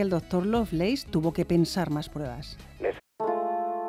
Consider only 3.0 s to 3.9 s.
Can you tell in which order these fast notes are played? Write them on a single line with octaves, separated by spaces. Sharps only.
A3 G#3 F4